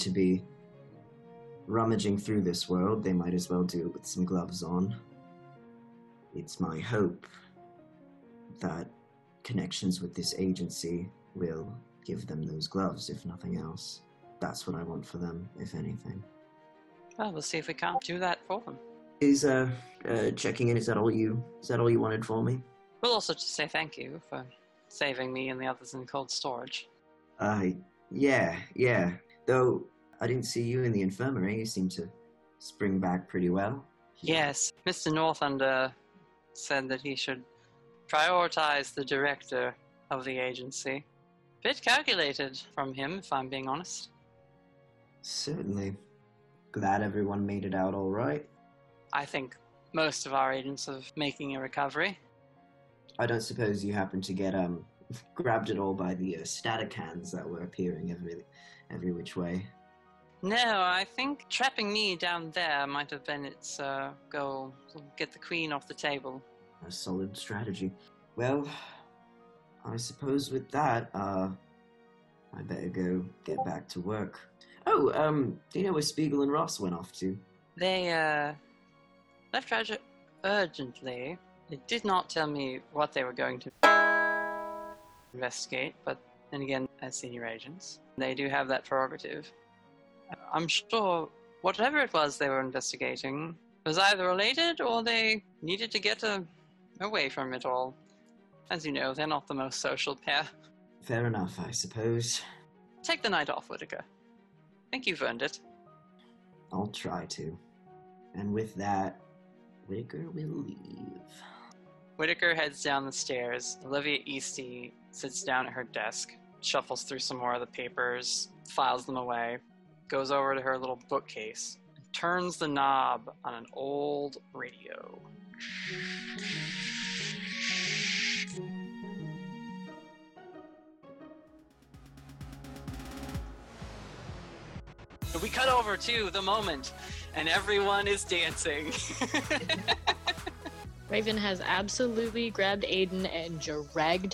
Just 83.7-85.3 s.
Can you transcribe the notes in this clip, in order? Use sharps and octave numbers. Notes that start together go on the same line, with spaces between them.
G#3 E4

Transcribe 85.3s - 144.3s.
investigate, but then again, as senior agents, they do have that prerogative. I'm sure whatever it was they were investigating was either related or they needed to get a, away from it all. As you know, they're not the most social pair. Fair enough, I suppose. Take the night off, Whittaker. think you've earned it. I'll try to. And with that, Whittaker will leave. Whittaker heads down the stairs. Olivia Eastey sits down at her desk, shuffles through some more of the papers, files them away, goes over to her little bookcase, and turns the knob on an old radio. We cut over to the moment, and everyone is dancing. Raven has absolutely grabbed Aidan and dragged